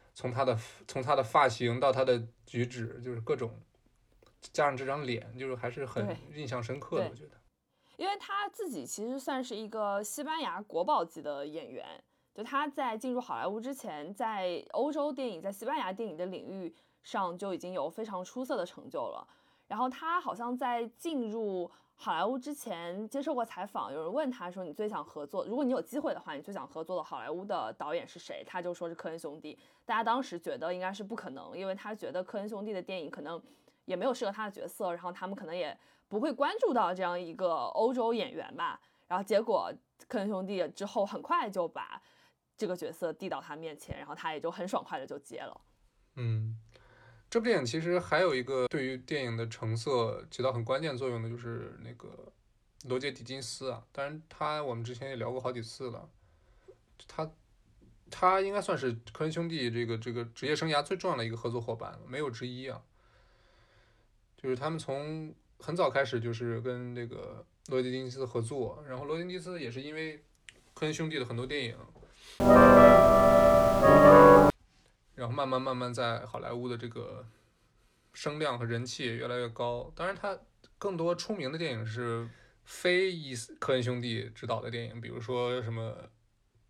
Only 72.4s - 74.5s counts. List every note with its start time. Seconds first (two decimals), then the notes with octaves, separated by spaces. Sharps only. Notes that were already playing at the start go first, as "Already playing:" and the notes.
Already playing: E2 B2 G3
72.49 D#5
72.55 C5 D5
72.76 D5 E5
72.97 E2 B2 G3
73.82 F#2 D3 G3 C#5 D#5
74.04 D5
74.11 B4 C#5
74.35 G#4